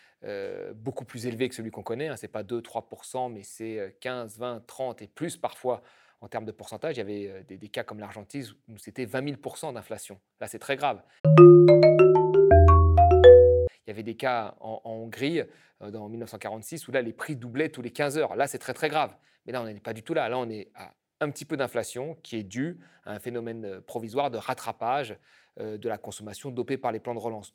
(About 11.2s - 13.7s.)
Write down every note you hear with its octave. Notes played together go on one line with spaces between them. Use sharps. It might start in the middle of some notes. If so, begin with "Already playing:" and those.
D#3
F4
D5
D#5
F#4
A5
G4
E2
C#6
F5
F#4
B4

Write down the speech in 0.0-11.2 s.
euh, beaucoup plus élevé que celui qu'on connaît. Hein. Ce n'est pas 2-3%, mais c'est 15, 20, 30 et plus parfois en termes de pourcentage. Il y avait euh, des, cas comme l'Argentine où c'était 20 000 d'inflation. Là, c'est très grave.